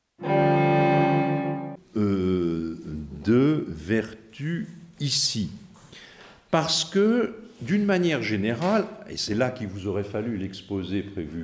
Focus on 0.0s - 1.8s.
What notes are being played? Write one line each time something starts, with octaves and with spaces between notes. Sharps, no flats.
D3 F3 G3 C#4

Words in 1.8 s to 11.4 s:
euh, de vertu ici? Parce que d'une manière générale, et c'est là qu'il vous aurait fallu l'exposé prévu